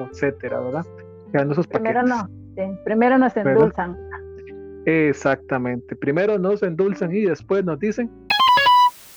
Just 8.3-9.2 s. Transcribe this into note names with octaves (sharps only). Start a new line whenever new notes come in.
G#5
C6
B5
C#5
B5